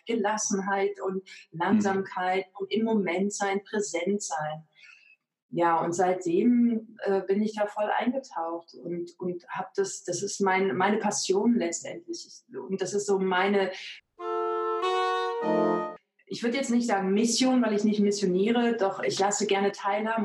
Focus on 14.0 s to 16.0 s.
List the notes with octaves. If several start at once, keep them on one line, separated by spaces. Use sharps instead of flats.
F4 A4
F#4 A#4
F3 A3 D4 D#4 D#5